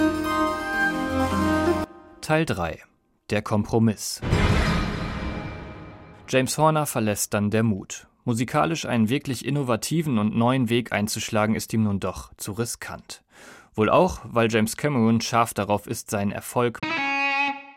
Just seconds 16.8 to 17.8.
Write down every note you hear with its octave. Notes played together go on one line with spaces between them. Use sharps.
D#4
E4
C#4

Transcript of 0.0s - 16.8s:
Teil 3 Der Kompromiss James Horner verlässt dann der Mut. Musikalisch einen wirklich innovativen und neuen Weg einzuschlagen, ist ihm nun doch zu riskant. Wohl auch, weil James Cameron scharf darauf ist, seinen Erfolg